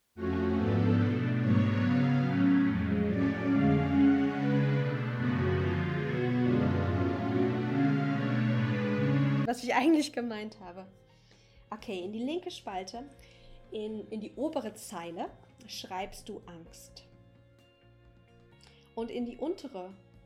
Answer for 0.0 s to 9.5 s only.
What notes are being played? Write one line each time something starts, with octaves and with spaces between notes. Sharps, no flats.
F2 F3 A3 C#4 F#4
G#2 F3 B3 D4 A4
B2 A3 D4
G#2 F#3 B3 D4 C#5
C#3 F#3 B3 F5
A2 F#3 A3 C#4
F2 F3 G#3
A2 F#3 A3 C#4 D5
F2 D3 G#3 C#4 F5
C#3 G#3 C#4 F#5
C#3 G#3 D4 B4
B2 A3 D4
F#2 C#3 F3 B3 F#4
D3 F3 G#3 F4
B2 F#3 B3 F#4
F#2 D3 G#3 B3 D4 F4
A2 F#3 A3 C#4 F4
B2 A3 D4 F#4
D3 G#3 C#4 F5
B2 A3 D4 C#5
A2 G#3 D4 B4
C#3 G#3 D4 C#5